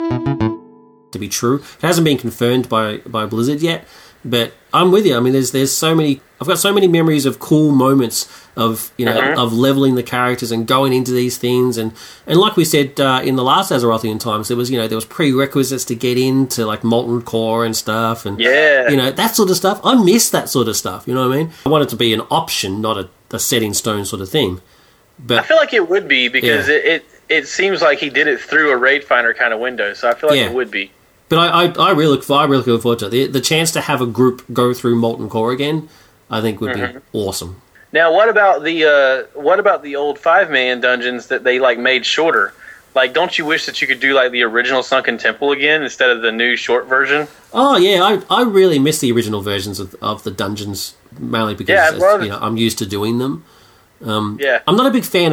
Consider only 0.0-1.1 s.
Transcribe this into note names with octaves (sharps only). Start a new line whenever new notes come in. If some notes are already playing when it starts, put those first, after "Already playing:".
Already playing: E4
B2
C#3
A2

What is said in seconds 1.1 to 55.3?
to be true. It hasn't been confirmed by by Blizzard yet, but I'm with you. I mean, there's there's so many. I've got so many memories of cool moments of you know of leveling the characters and going into these things and and like we said uh, in the last Azerothian times, there was you know there was prerequisites to get into like molten core and stuff and Yeah. you know that sort of stuff. I miss that sort of stuff. You know what I mean? I want it to be an option, not a, a set in stone sort of thing. But I feel like it would be because Yeah. it, it it seems like he did it through a raid finder kind of window. So I feel like Yeah. it would be. But I, I, I really look, I really look forward to it. The, the chance to have a group go through Molten Core again, I think would Mm-hmm. be awesome. Now, what about the uh, what about the old five man dungeons that they like made shorter? Like, don't you wish that you could do like the original Sunken Temple again instead of the new short version? Oh yeah, I, I really miss the original versions of, of the dungeons mainly because Yeah, I'd it's, love you know, I'm used to doing them. yeah. I'm not a big fan